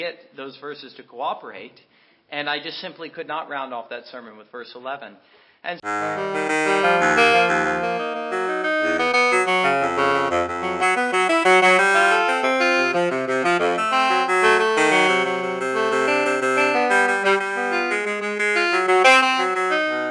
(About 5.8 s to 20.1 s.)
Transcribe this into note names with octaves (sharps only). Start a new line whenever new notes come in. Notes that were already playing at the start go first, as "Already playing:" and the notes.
G#2
D#3
G3
D#3
D#3
G3
F3
D#2
A#3
F3
D#2
F3
A#3
D#4
A#3
F#3
D#4
D#4
E2
B3
B3
F#3
F#3
C#3
F2
C#3
F2
F2
F2
F#3
F#3
B3
F#3
E4
F#3
F#3
G3
F4
A4
C4
C4
F4
C3
F3
C3
C3
F3
F2
A3
C4
F#3
F#3
A3
A3
D#3
F#3
C3
F#3
C3
C3
A3
C3
D4
C3
C3
D4
B3
G3
G3
G3
G3
B3
F4
G#3
G#3
G#3
G#3
F4
F#3
F#3
C4
C4
F#3
F#3
D#4
B2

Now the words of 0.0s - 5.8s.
get those verses to cooperate, and I just simply could not round off that sermon with verse 11. And